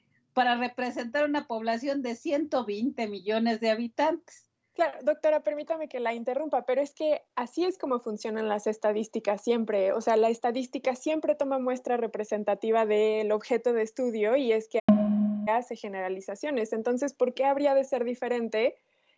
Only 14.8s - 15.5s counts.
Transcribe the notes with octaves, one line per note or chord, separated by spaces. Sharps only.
G#3